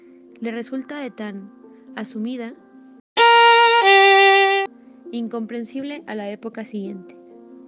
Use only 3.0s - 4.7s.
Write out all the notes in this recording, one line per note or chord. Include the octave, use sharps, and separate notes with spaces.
A#4
G4